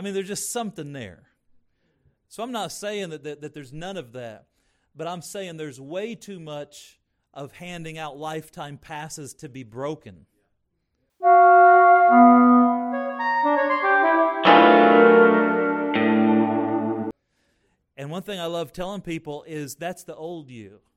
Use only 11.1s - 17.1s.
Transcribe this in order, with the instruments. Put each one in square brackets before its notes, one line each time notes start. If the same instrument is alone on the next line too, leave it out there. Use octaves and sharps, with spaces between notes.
[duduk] F#4 [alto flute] F5
[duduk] B3
[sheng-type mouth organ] C#5
A#5
D4
C#5
C6
G4
E4
[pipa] B2 E3 F4 [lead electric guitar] F#3 A3 [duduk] D4 [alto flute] A#4
[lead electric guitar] A2